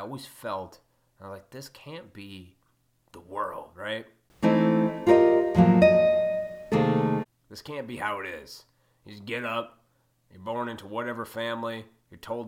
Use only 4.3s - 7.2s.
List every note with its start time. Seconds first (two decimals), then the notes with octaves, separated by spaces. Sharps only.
4.42 E3 A3 C4 D#4 E4
5.07 F4 G4 A#4 C#5 D#5
5.55 A2 F3 F#3 A#3
5.82 D#5
6.72 C3 D#3 A3 A#3 G#4 A4